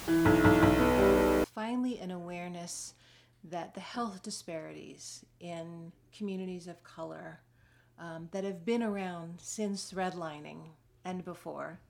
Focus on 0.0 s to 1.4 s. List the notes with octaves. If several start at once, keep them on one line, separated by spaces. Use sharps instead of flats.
E3
B1
B1
B1
B3
G3
G3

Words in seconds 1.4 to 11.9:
finally an awareness that the health disparities in communities of color um, that have been around since redlining and before,